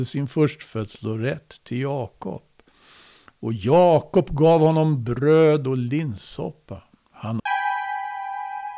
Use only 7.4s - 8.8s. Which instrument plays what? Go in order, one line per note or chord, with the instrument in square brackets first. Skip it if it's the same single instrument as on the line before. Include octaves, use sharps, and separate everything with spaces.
[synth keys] G5 B5 [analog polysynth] G#5